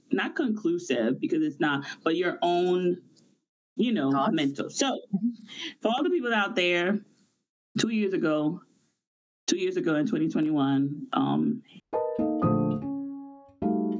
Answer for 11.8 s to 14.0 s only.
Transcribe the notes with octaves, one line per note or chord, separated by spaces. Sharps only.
A#4 B4 D#5 A5
A#3 D#4 A4 D#5
A#1 D3 F3 A3 C5 D#6
C#4
G3 A3 D#4 F#4 F5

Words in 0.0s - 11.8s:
not conclusive because it's not, but your own, you know, Thoughts? mental. So, for all the people out there, two years ago, two years ago in 2021, um,